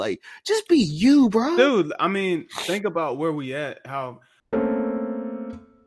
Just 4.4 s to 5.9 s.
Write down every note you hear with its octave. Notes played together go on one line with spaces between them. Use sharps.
A3 A#3 C4 C#4 A4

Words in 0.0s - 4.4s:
Like, just be you, bro. Dude, I mean, think about where we at, how